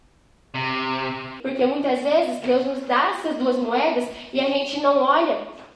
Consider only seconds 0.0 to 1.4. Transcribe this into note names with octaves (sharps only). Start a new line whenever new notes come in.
C3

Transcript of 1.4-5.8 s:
Porque muitas vezes Deus nos dá essas duas moedas e a gente não olha